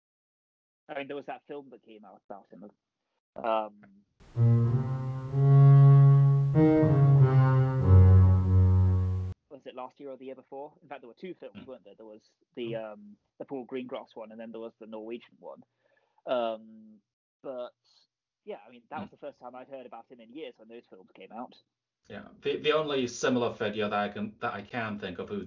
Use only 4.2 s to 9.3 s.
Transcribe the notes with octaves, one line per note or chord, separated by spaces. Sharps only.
A#2
C3
C#3
D#3
C#3
C3
F#2
F#2